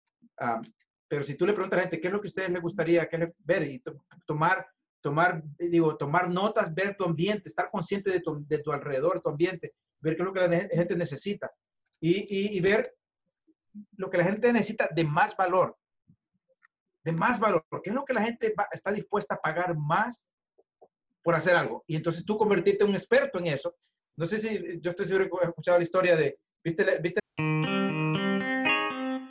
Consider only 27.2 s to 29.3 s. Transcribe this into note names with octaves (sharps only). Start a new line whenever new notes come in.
D#3
G3 C4
D#3
G3 C4
C4
D#4 G#4 C#5
C4